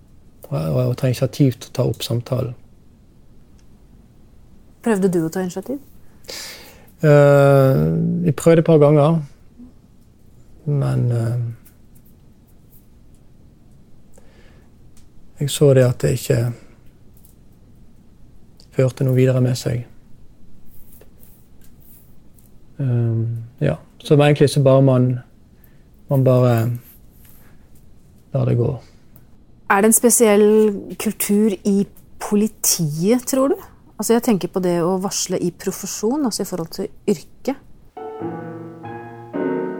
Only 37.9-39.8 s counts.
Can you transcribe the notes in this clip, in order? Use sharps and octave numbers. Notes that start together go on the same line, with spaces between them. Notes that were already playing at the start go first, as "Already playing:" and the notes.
A4 F#5
A#2 E3
A#2 G#5
D#3 F#3 A3 C4 D#4